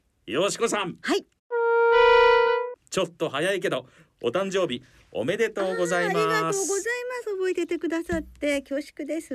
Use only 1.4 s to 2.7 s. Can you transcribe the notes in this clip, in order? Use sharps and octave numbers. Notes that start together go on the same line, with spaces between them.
A#4
B4